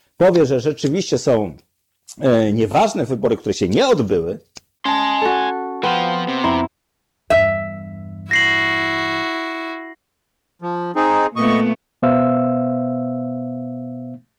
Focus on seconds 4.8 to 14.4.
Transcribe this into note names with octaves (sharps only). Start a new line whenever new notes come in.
C#4 G#5 A5 C6
F#4 A4
F3 B3 C4 F4
C3
F2 E4 A#5 C6
E2 G2 E5
E4 F#4 A#6 C7 F#7
F3
C4 D#4 G#4
A#2 A3 B3 D#5 C#6
B2 B3 C5 E5 F5 E6